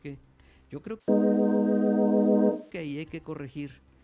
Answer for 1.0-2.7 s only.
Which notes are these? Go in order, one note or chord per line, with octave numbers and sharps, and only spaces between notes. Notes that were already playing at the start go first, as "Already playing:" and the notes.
G#3 B3 D#4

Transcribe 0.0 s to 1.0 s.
qué? Yo creo